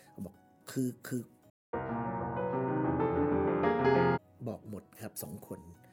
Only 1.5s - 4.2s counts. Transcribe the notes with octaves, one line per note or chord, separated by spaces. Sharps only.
C2 A#4
A#2
F#3
C2
F#3 B4
C3
D#3
E2
F2 A4
D3
G3
F2
A#3 G#4
C3
G#4
F3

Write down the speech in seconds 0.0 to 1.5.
บอกคือคือ